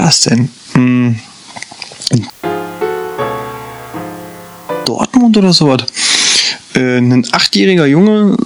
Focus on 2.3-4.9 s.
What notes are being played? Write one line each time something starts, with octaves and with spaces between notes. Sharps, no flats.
G#2 F3 F4 G#4
F#4 A4
C#2 B2 A4 C#5
G#2 F3
D3 F3 B4 D5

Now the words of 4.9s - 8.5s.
Dortmund oder sowas? Äh, ein achtjähriger Junge